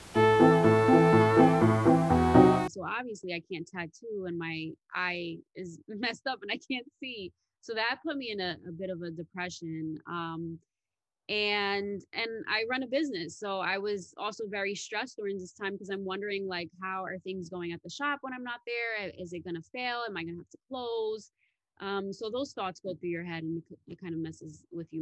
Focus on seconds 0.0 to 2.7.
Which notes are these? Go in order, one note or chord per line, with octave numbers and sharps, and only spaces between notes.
A2 A4
E3 C4
A2 A4
E3 C4
A2
E3 C4
A2
E3 C4
E2 F#4
C3 F#3 C4 D#4